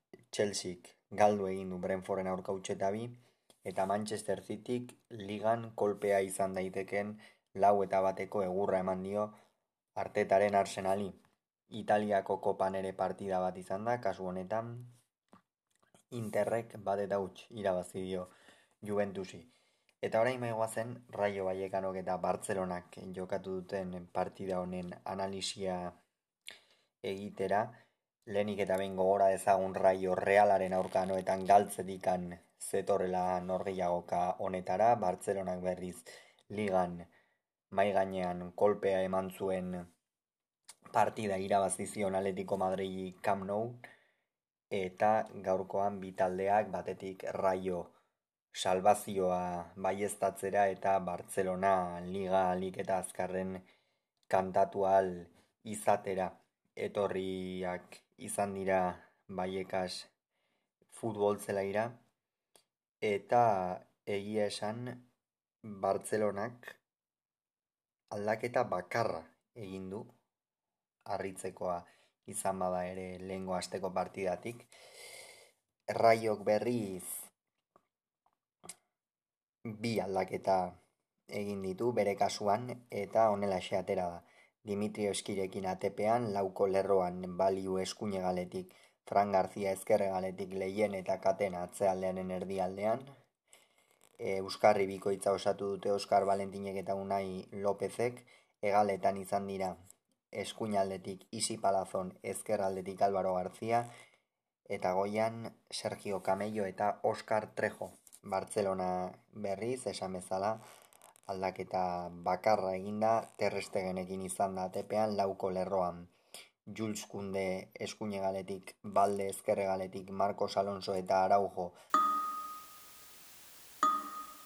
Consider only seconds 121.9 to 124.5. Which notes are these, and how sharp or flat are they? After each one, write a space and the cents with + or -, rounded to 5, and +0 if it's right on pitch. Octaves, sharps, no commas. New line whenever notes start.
D#6 +0
D#6 -5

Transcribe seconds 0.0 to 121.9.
Chelseak galdu egin du Brentforden aurka eta bi, eta Manchester Cityk ligan kolpea izan daiteken lau eta bateko egurra eman dio artetaren arsenali. Italiako kopan ere partida bat izan da, kasu honetan, Interrek bat eta huts irabazi dio Juventusi. Eta orain maigoa zen Raio Vallecanok eta Bartzelonak jokatu duten partida honen analisia egitera. Lenik eta behin gogora ezagun Raio Realaren aurkanoetan galtzedikan zetorrela norgeiagoka honetara. Bartzelonak berriz ligan maiganean kolpea eman zuen partida irabazizion Atletico Madrid Camp Nou eta gaurkoan bi taldeak batetik Raio salvazioa baiestatzera eta Barcelona liga alik eta azkarren kantatu al izatera. Etorriak izan dira baiekas futbol zelaira. Eta egia esan Bartzelonak aldaketa bakarra egin du harritzekoa izan bada ere lehengo asteko partidatik. Raiok berriz bi aldaketa egin ditu bere kasuan eta honela atera da. Dimitri Eskirekin atepean, lauko lerroan baliu eskuine galetik, Fran Garzia ezkerre galetik lehien eta katen atzealdearen erdialdean. E, Euskarri bikoitza osatu dute Euskar Valentinek eta Unai Lopezek, egaletan izan dira eskuinaldetik Isi Palazon, ezkerraldetik Álvaro García, eta goian Sergio Camello eta Oscar Trejo. Barcelona berriz, esan bezala, aldaketa bakarra eginda, terrestegenekin izan da tepean, lauko lerroan. Jules Kunde eskuinegaletik, balde ezkerregaletik, Marcos Alonso eta Araujo